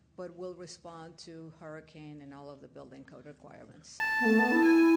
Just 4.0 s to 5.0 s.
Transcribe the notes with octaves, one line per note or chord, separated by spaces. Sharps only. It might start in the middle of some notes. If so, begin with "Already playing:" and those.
Already playing: A5
B3
A3
B3
E4
G#5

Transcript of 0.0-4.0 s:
but will respond to hurricane and all of the building code requirements.